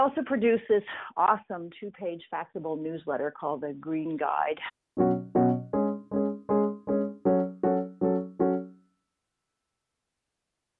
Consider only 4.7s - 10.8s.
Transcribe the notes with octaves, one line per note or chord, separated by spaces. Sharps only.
B2 F#3 C#4 F#4
B2 F#3 C#4 F#4
G#3 C#4 G#4
G#3 C#4 G#4
G#3 C#4 G#4
G#3 C#4 G#4
F#3 C#4 F#4 A4
F#3 C#4 F#4 A4
F#3 C#4 F#4 A4
F#3 C#4 F#4 A4